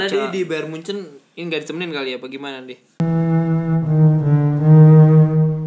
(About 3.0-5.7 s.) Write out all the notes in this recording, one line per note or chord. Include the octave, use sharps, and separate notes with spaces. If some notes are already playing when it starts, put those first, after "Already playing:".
Already playing: E3
D#3
D3
D#3